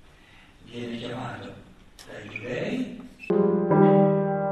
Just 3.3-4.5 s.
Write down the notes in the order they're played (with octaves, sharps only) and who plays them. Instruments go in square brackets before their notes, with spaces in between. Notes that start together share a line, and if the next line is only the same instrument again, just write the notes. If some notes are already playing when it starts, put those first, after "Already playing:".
Already playing: [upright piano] F3 G3 G#3
D#3 G3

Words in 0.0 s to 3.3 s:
viene chiamato dai giudei